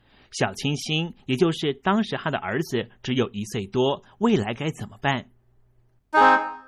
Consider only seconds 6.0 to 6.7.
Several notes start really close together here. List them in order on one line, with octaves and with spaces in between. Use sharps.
D#4 G#4 C4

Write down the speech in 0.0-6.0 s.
小清新，也就是当时他的儿子只有一岁多，未来该怎么办？”